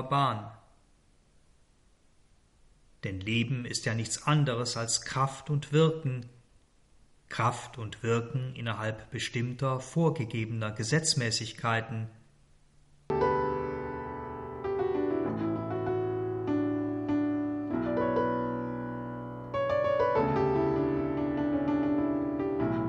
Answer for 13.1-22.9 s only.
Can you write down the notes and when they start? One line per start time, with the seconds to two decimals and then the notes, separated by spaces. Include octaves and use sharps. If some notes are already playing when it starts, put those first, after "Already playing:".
Already playing: E1 D2 D3 G4 A4
13.21 B4
14.64 G4
14.79 F#4
14.94 D4
15.10 E4
15.25 A1 A2 E3
15.41 E4
15.56 E4
15.70 F#4
15.86 F#4
16.47 D4
17.08 D4
17.70 B1 B2 E4
17.86 D5
17.97 B4
18.01 C#5
18.16 B4
19.54 C#5
19.70 D5
19.84 C#5
20.00 B4
20.15 E1 D2 C#3 A4
20.36 G4
20.55 E4
20.76 D4
20.97 E4
21.17 D4
21.37 D4
21.53 C#4
21.68 D4
21.83 D4
21.98 E4
22.39 G4
22.59 B1 A2 E3 E4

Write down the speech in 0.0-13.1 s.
Bahn. Denn Leben ist ja nichts anderes als Kraft und Wirken, Kraft und Wirken innerhalb bestimmter, vorgegebener Gesetzmäßigkeiten,